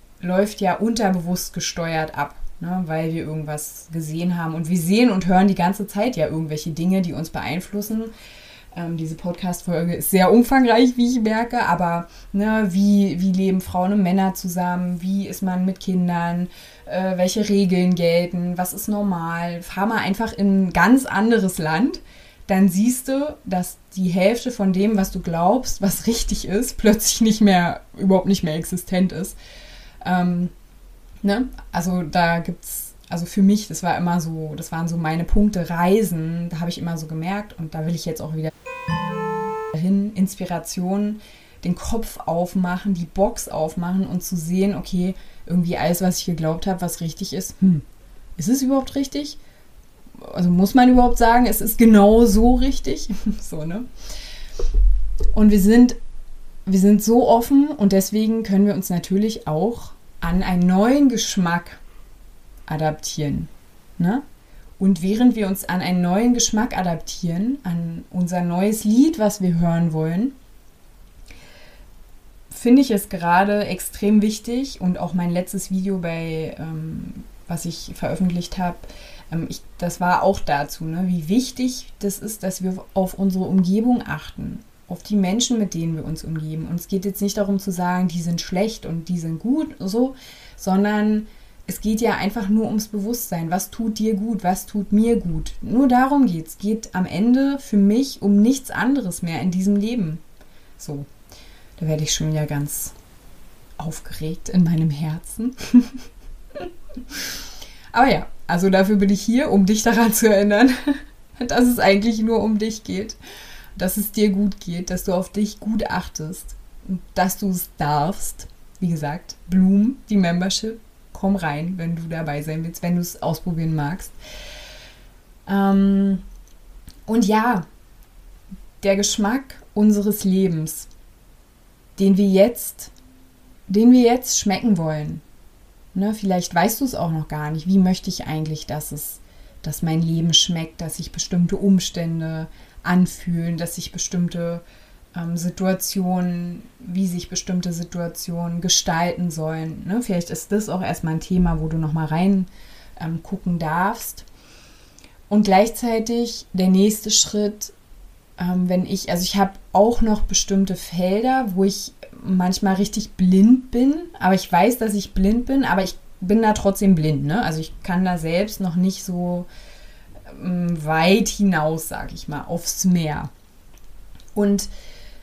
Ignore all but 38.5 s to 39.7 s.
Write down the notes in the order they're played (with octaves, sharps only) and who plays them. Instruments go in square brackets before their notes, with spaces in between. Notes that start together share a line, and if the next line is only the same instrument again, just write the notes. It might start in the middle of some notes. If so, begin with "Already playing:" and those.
[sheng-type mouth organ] B4 C5 [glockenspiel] D#7
[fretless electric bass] E3 G3 [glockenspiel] A5 C6 A6
[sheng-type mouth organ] A4